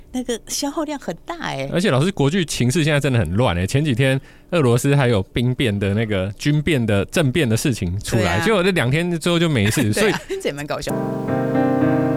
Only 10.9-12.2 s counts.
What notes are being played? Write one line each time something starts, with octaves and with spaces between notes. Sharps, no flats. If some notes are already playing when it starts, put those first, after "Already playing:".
Already playing: C3 D#3 G3 A3
C3 D#3 A#3 C4
C4 D4
C3 D#3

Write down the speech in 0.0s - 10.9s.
那个消耗量很大哎、欸。而且老师，国际情势现在真的很乱哎、欸。前几天俄罗斯还有兵变的那个军变的政变的事情出来，结果这两天之后就没事， 所以这也蛮搞笑。